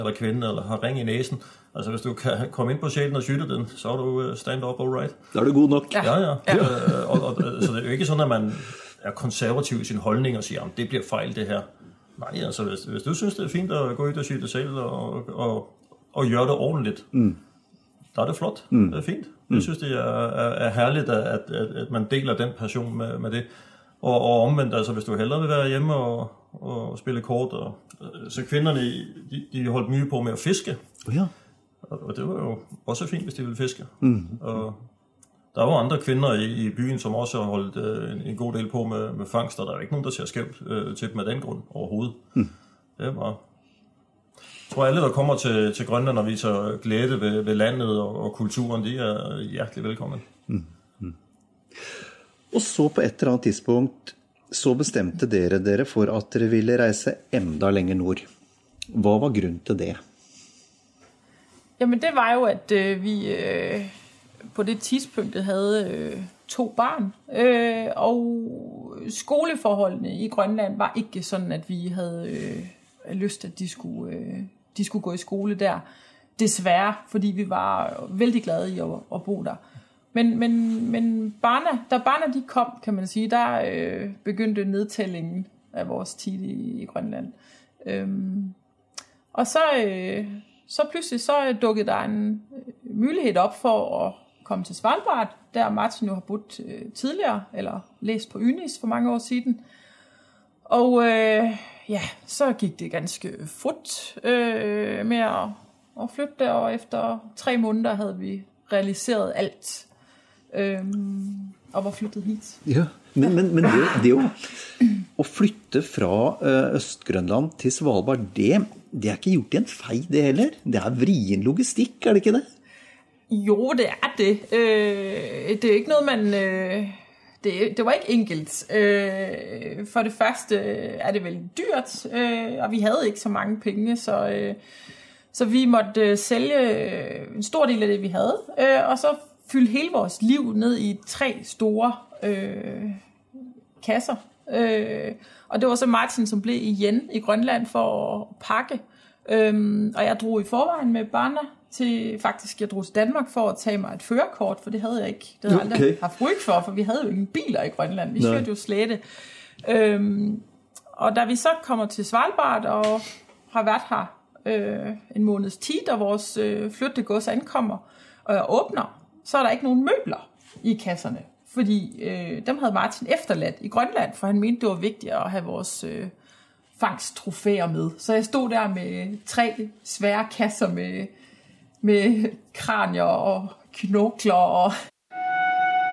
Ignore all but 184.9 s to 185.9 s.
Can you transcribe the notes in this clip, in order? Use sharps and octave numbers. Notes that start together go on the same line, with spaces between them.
F#5